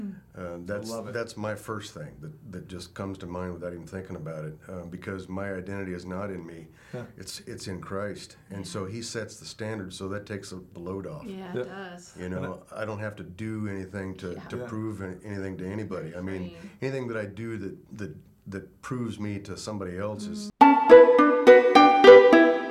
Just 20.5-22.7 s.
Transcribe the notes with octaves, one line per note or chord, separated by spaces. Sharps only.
C#4 A5
E4 B4
D4
F#4 B4
D4 G5
G4 B4
E4